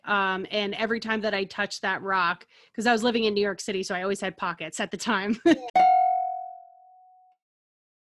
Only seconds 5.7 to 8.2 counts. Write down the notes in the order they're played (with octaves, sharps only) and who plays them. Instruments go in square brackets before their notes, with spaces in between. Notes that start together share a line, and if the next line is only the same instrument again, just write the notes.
[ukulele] F5 F#5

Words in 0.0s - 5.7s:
Um, and every time that I touched that rock, because I was living in New York City, so I always had pockets at the time.